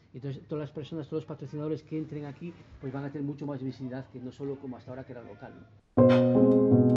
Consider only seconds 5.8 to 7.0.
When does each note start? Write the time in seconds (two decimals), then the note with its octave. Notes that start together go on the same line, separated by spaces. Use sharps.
5.97 B2 C5
6.35 G#3 C4
6.71 B2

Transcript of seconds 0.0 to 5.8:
Entonces, todas las personas, todos los patrocinadores que entren aquí, pues van a tener mucho más visibilidad que no solo como hasta ahora que era local.